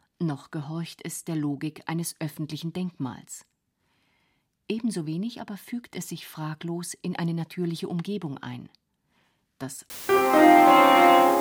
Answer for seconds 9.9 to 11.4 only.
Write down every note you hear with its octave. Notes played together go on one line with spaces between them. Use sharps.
C3 F3 G#3 C4 G4
D#4
F4
C#4
F4
G#4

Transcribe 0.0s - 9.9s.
noch gehorcht es der Logik eines öffentlichen Denkmals. Ebenso wenig aber fügt es sich fraglos in eine natürliche Umgebung ein. Das